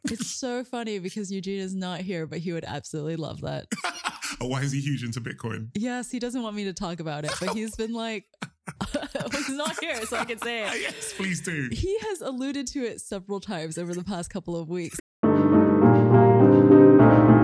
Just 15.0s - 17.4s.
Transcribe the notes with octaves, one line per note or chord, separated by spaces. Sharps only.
G2 D3 A3 D#4
G2 D3 A3 D#4
A#2 G3 A#3
A#2 G3 A#3
G2 D3 G3 C4 D#4
G2 D3 G3 C4 D#4
C2 A#2 A3 C4 D#4
A#2 A3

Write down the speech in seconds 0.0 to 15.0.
it's so funny because Eugene is not here, but he would absolutely love that. oh, why is he huge into Bitcoin? Yes, he doesn't want me to talk about it, but he's been like, he's not here, so I can say it. yes, please do. He has alluded to it several times over the past couple of weeks.